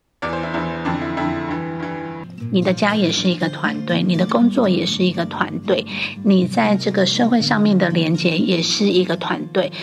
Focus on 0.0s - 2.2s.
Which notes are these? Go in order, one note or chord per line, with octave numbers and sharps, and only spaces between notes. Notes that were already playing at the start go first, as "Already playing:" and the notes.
E2 E3 D5
C5
E4
E2 E3 E4
F2 D3 D4
E4
F2 D3 E4
G2 E3
G2 E3